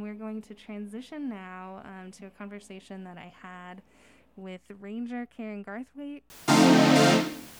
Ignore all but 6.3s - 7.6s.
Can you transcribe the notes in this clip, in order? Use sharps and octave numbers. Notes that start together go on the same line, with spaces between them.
D3 F3 A3 C4 D#4 F5
F5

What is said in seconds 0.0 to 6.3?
We're going to transition now um, to a conversation that I had with Ranger Karen Garthwaite.